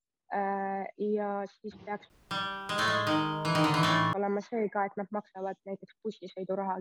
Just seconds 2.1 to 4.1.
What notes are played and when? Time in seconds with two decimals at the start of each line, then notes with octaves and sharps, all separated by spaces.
2.31 G3
2.69 G#3
2.78 A2 A3
2.88 G#3
3.07 D#3
3.45 E3
3.55 D#3
3.64 D3
3.74 E3
3.83 A2 A3